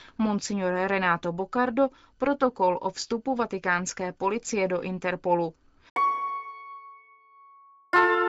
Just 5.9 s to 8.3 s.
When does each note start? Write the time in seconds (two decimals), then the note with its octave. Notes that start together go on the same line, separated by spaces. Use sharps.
5.96 C#6
7.93 F4 A4